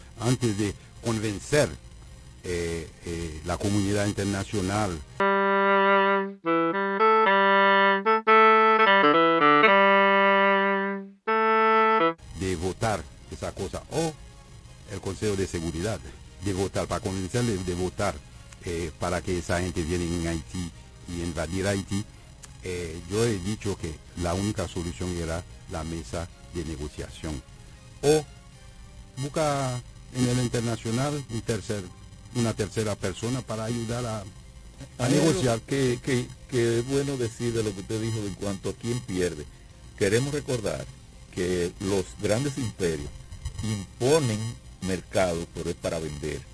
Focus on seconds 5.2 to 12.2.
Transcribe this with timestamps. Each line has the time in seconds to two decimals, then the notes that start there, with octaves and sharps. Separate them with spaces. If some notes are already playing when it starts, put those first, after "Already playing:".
Already playing: G3
6.46 E3
6.73 G3
6.99 A3
7.26 G3
8.06 A3
8.27 A3
8.78 A3
8.86 G3
9.03 D3
9.13 E3
9.40 D3
9.63 A3
9.67 G3
11.28 A3
12.00 E3